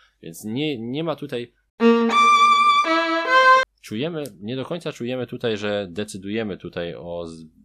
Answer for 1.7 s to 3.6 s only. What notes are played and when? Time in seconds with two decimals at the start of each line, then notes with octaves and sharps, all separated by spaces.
1.80 A#3
2.12 D6
2.87 E4
3.28 C5